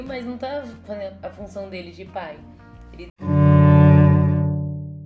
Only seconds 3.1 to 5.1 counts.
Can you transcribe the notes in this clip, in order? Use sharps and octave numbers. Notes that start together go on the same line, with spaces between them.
F#2 D3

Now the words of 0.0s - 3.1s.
mas não tá fazendo a função dele de pai. Ele